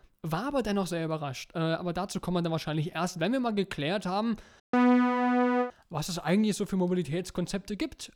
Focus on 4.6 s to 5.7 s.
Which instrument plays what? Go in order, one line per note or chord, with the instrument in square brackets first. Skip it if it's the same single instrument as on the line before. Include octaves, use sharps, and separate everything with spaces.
[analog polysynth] B3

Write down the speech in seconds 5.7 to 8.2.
was es eigentlich so für Mobilitätskonzepte gibt.